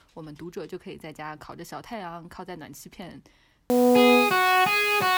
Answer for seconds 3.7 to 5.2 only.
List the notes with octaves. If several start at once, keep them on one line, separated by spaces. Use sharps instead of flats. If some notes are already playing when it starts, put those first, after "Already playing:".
Already playing: B3
G#4
F#4
G#4
F#4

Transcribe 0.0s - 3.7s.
我们读者就可以在家烤着小太阳，靠在暖气片